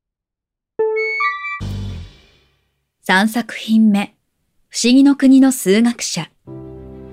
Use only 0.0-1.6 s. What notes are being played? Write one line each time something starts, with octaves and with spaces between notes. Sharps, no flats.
A4
C#7
D6 B6
D7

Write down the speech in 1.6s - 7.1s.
3作品目、不思議の国の数学者。